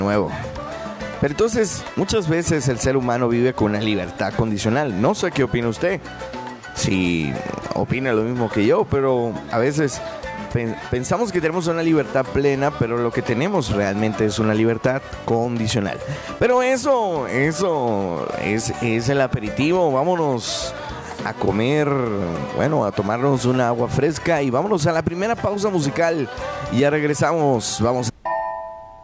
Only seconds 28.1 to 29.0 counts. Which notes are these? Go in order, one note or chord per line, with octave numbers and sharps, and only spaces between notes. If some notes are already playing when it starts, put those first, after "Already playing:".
E5 G5 A5 B5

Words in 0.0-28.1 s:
nuevo pero entonces, muchas veces el ser humano vive con una libertad condicional. No sé qué opina usted. Si opina lo mismo que yo, pero a veces pen- pensamos que tenemos una libertad plena, pero lo que tenemos realmente es una libertad condicional. Pero eso, eso es, es el aperitivo. Vámonos a comer, bueno, a tomarnos una agua fresca y vámonos a la primera pausa musical. Ya regresamos, vamos